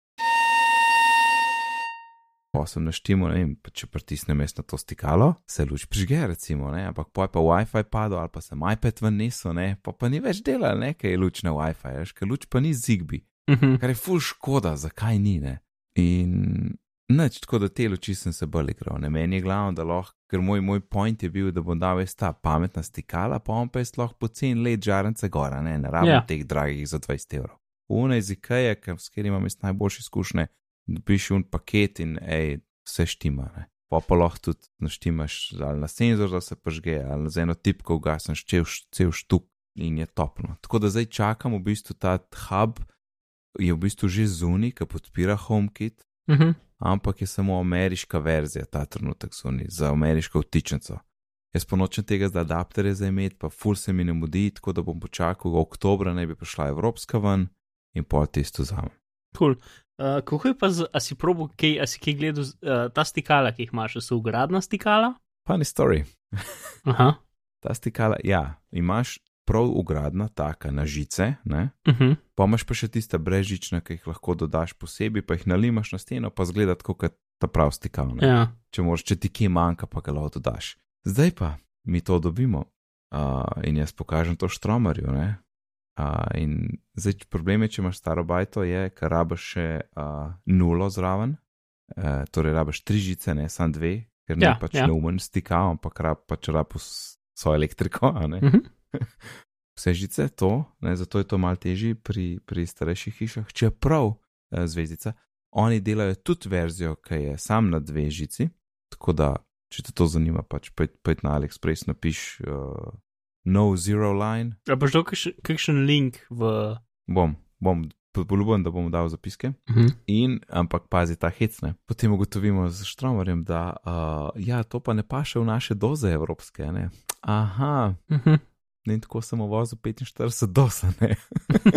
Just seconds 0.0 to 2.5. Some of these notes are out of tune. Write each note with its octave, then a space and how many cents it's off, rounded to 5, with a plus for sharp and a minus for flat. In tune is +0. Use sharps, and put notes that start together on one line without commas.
A#5 -20